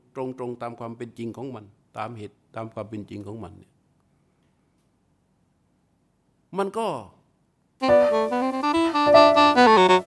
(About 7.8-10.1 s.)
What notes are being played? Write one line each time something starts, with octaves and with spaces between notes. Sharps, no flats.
C4
B3 D5
A3
B3
C4
C4
D4
E4
D4
D5
D4 E5
D4
B3
A3
F#3
F#3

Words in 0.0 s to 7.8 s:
ตรงตรงตามความเป็นจริงของมันตามเหตุตามความเป็นจริงของมันเนี่ยมันก็